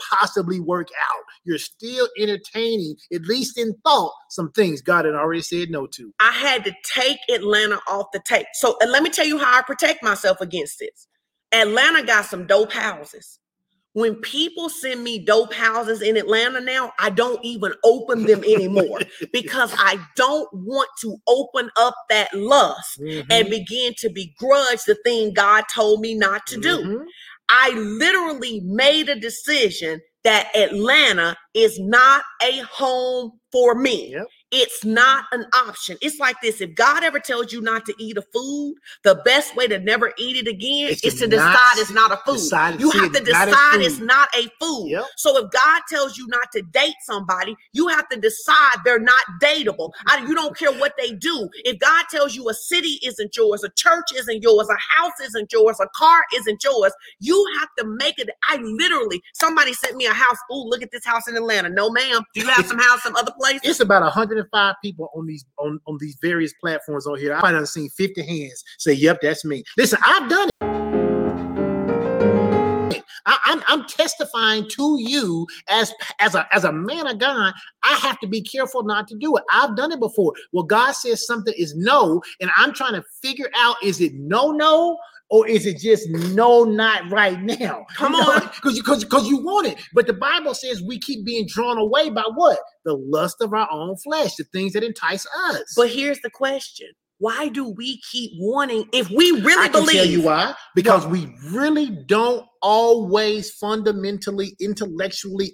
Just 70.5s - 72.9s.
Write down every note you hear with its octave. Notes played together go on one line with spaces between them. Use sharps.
D2 G#4
C3 F3 G#3
F2
D3 G3
A#1 A#4
C5
G#2 G3 A#4
G#4
G1 G#4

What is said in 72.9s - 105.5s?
it. I, I'm I'm testifying to you as as a as a man of God. I have to be careful not to do it. I've done it before. Well, God says something is no, and I'm trying to figure out is it no no or is it just no not right now? Come on. because because because you want it. But the Bible says we keep being drawn away by what the lust of our own flesh, the things that entice us. But here's the question. Why do we keep wanting if we really I can believe tell you why. Because we really don't always fundamentally, intellectually,